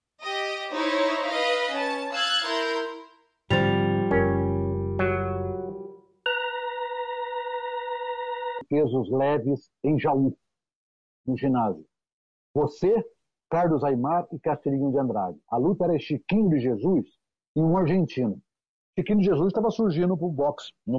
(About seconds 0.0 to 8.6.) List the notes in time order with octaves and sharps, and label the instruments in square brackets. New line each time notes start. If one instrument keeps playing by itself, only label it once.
[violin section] G4 D#5
D#4 E4 C5 C#5
B4 D#5 F5
C#4 A5
F5 E6 F#6 G#6 A6
E4 A#4 C6 G6
[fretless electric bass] G#2 D3 C4 [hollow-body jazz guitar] F3 G3 [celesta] C5 A6 F7
[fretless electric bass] F#1 [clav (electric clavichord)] C#4 [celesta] A#4
[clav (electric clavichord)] F#3
[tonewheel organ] B4 A#5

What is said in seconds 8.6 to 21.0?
pesos leves em Jaú, no ginásio. Você, Carlos Aymar e Castelhinho de Andrade. A luta era Chiquinho de Jesus e um argentino. Chiquinho de Jesus estava surgindo para o boxe no